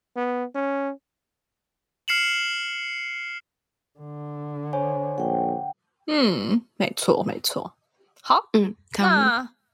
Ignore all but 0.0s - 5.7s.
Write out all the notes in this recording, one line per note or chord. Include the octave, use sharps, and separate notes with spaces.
B3
C#4
F6 C7 C#7 E7 F#7
D3
C5 C#5 G#5
A#1 F#5 G5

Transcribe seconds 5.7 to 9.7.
嗯，没错没错。好，嗯，那